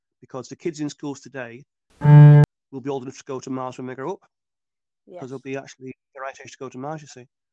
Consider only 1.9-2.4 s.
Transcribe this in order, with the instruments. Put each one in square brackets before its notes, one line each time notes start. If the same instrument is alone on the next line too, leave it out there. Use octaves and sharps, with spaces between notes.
[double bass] D3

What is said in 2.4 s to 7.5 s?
will be old enough to go to Mars when they grow up. Because yes. they'll be actually the right age to go to Mars, you see.